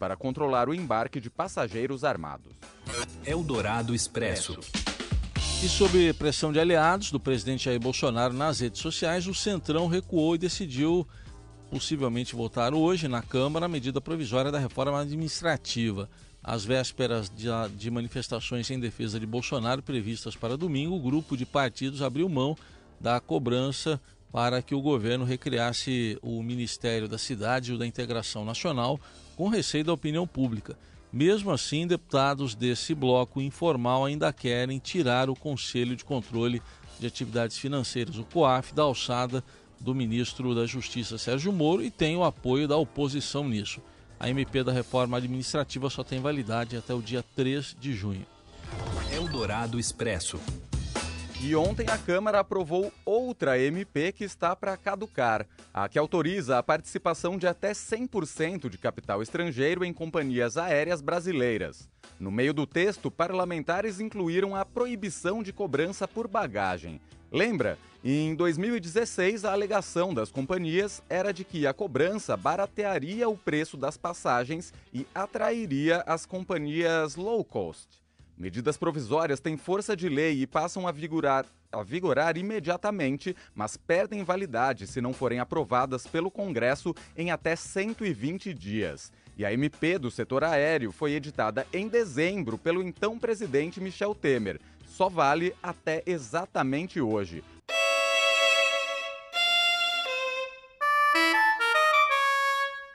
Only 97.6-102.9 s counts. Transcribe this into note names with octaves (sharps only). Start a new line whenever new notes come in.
C#5 E5
F5
C5
D5
E4
A5
A#4
D#5
D6
C#5